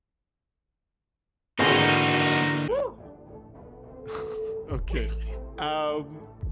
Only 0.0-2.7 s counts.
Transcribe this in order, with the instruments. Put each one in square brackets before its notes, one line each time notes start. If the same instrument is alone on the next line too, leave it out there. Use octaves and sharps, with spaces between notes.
[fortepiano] G#1 G#4 [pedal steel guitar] D3 E3 B4 [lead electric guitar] A#3 F#4 [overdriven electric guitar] D#4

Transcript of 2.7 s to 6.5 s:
Woo! okay. Um.